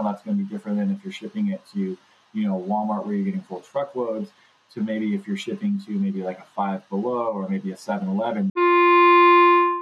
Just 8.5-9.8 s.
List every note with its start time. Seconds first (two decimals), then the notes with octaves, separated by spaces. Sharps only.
8.57 F4